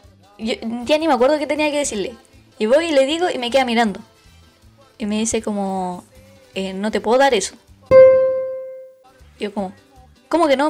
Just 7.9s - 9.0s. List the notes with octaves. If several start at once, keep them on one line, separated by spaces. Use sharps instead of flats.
C5